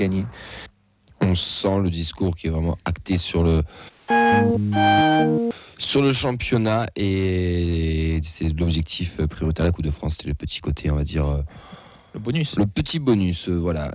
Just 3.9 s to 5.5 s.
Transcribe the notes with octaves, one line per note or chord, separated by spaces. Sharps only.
A#3 G#5
G#2
G#2
D#4 G5
D#3
A#3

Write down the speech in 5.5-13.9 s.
sur le championnat et c'est l'objectif prioritaire. La Coupe de France, c'était le petit côté, on va dire, euh, Le bonus. Le petit bonus, euh, voilà.